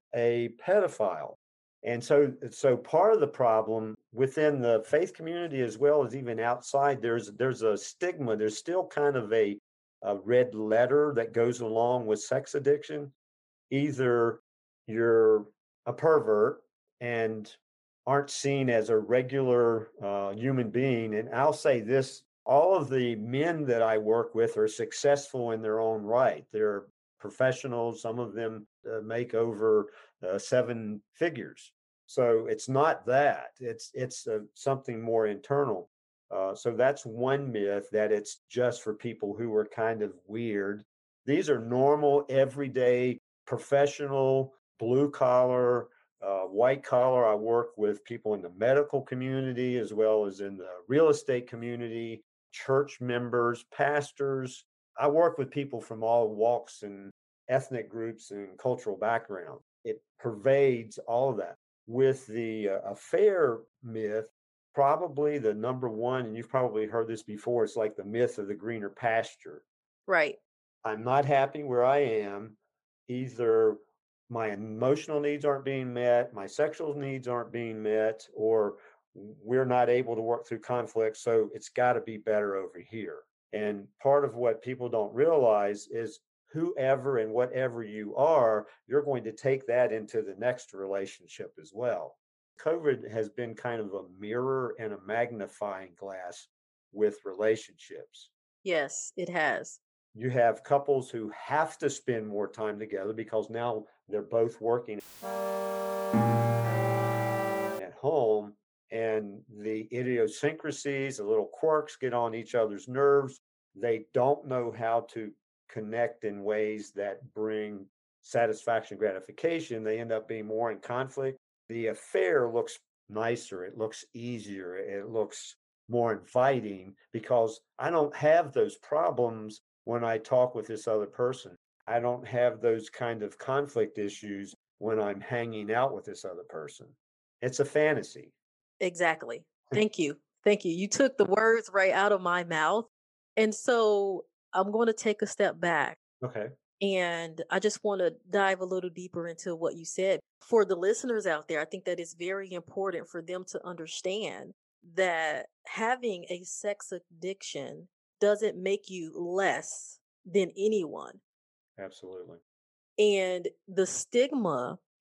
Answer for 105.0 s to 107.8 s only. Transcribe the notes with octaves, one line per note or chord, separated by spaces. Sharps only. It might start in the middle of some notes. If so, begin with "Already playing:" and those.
G3 A#3
A#2
A2 G3 G4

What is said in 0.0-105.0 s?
a pedophile. And so, so part of the problem within the faith community, as well as even outside, there's there's a stigma. There's still kind of a, a red letter that goes along with sex addiction. Either you're a pervert and aren't seen as a regular uh, human being, and I'll say this all of the men that I work with are successful in their own right. They're professionals. Some of them uh, make over uh, seven figures. So it's not that. It's it's uh, something more internal. Uh, so that's one myth that it's just for people who are kind of weird. These are normal, everyday, professional, blue collar, uh, white collar. I work with people in the medical community as well as in the real estate community church members, pastors. I work with people from all walks and ethnic groups and cultural background. It pervades all of that. With the uh, affair myth, probably the number one, and you've probably heard this before. It's like the myth of the greener pasture. Right. I'm not happy where I am. Either my emotional needs aren't being met, my sexual needs aren't being met, or we're not able to work through conflict. So it's got to be better over here. And part of what people don't realize is whoever and whatever you are, you're going to take that into the next relationship as well. COVID has been kind of a mirror and a magnifying glass with relationships. Yes, it has. You have couples who have to spend more time together because now they're both working